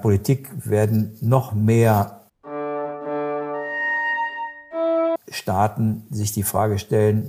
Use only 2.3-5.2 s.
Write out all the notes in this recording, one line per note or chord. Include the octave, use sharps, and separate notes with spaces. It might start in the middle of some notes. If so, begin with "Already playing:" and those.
D3
D3
A#5
E4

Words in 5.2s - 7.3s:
Staaten sich die Frage stellen,